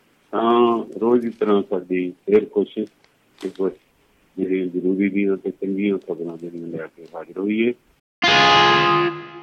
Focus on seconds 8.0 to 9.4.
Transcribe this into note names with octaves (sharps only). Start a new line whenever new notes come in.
F4 G#4